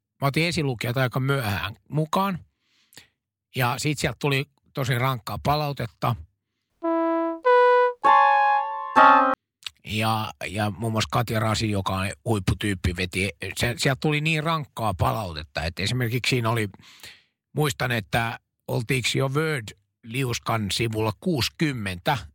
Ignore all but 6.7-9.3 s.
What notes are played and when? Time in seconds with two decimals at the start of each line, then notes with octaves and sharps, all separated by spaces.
6.84 E4
7.46 B4
8.04 C#5 G#5 A5 C6
8.96 C4 C#4 D#5 A5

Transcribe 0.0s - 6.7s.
mä otin esilukijat aika myöhään mukaan. Ja siitä sieltä tuli tosi rankkaa palautetta–